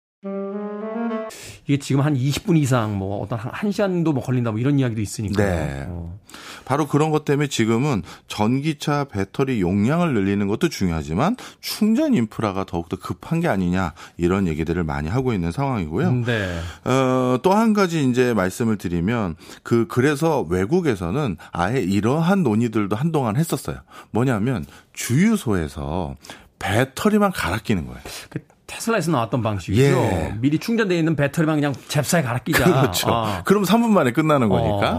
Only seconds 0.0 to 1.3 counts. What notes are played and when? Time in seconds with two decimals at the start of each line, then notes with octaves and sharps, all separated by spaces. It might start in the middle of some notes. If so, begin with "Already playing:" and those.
0.24 G3
0.52 G#3
0.82 A3
0.95 A#3
1.09 A3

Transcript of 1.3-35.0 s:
이게 지금 한 20분 이상 뭐 어떤 한 1시간도 뭐 걸린다 뭐 이런 이야기도 있으니까. 네. 어. 바로 그런 것 때문에 지금은 전기차 배터리 용량을 늘리는 것도 중요하지만 충전 인프라가 더욱더 급한 게 아니냐 이런 얘기들을 많이 하고 있는 상황이고요. 네. 어, 또 한 가지 이제 말씀을 드리면 그 그래서 외국에서는 아예 이러한 논의들도 한동안 했었어요. 뭐냐면 주유소에서 배터리만 갈아 끼는 거예요. 그 테슬라에서 나왔던 방식이죠. 예. 미리 충전되어 있는 배터리만 그냥 잽싸게 갈아 끼자. 그렇죠. 아. 그럼 3분 만에 끝나는 거니까.